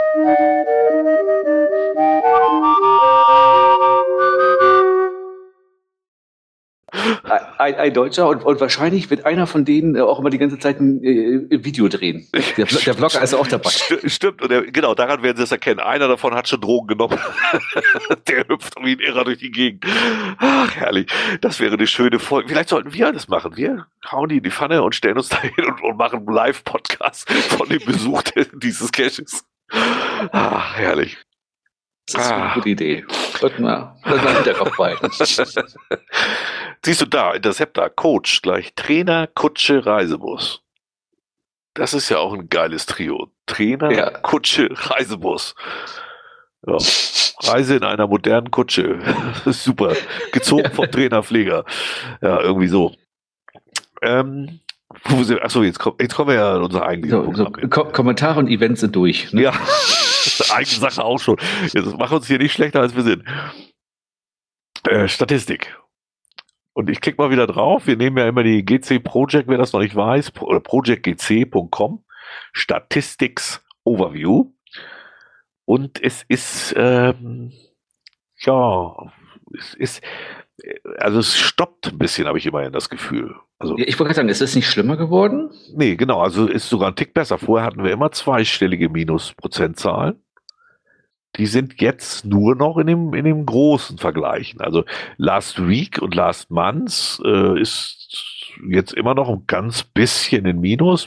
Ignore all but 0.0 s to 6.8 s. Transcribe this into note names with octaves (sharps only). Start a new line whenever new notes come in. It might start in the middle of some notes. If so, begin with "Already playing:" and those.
Already playing: D#5
D#4
D5 F#5
D#4
A#4 D5 F#5
D#5
D#4
D#5
G4
D#5
D#4 D5
G4 D#5
D#4 D#5 G5
A#4 F#5 A5
D6
A5 C6
D#4
A#5 D6
G4
A#5 D6
C5
C5
F#4
C5 A#5 D6
F#4
D6 F#6
C5
D#6 G6
F#4 D6 F#6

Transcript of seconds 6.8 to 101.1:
Ein, ein Deutscher und, und, wahrscheinlich wird einer von denen auch immer die ganze Zeit ein äh, Video drehen. Der, der Blogger ist auch dabei. Stimmt, und der, genau, daran werden sie es erkennen. Einer davon hat schon Drogen genommen. der hüpft wie ein Irrer durch die Gegend. Ach, herrlich. Das wäre eine schöne Folge. Vielleicht sollten wir das machen. Wir hauen die in die Pfanne und stellen uns da hin und, und machen einen Live-Podcast von dem Besuch dieses Caches. Ah, herrlich. Das ist ah. eine gute Idee. Sollten wir, sollten wir Hinterkopf behalten. Siehst du da, Interceptor, Coach gleich Trainer, Kutsche, Reisebus. Das ist ja auch ein geiles Trio. Trainer, ja. Kutsche, Reisebus. Ja. Reise in einer modernen Kutsche. Super. Gezogen vom Trainerpfleger. Ja, irgendwie so. Ähm, Achso, jetzt, komm, jetzt kommen wir ja in unser eigenes so, so, Ko Kommentare und Events sind durch. Ne? Ja, eigene Sache auch schon. Jetzt machen wir uns hier nicht schlechter, als wir sind. Äh, Statistik. Und ich klicke mal wieder drauf. Wir nehmen ja immer die GC Project, wer das noch nicht weiß, oder projectgc.com. Statistics Overview. Und es ist, ähm, ja, es ist, also es stoppt ein bisschen, habe ich immerhin das Gefühl. Also, ich wollte gerade sagen, ist es nicht schlimmer geworden? Nee, genau, also ist sogar ein Tick besser. Vorher hatten wir immer zweistellige Minusprozentzahlen. Die sind jetzt nur noch in dem, in dem großen Vergleichen. Also Last Week und Last Month äh, ist jetzt immer noch ein ganz bisschen in Minus